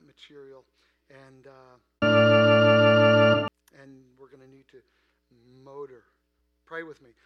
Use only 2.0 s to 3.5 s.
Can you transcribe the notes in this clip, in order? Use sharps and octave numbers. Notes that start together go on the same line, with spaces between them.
A2 D4 D5 F6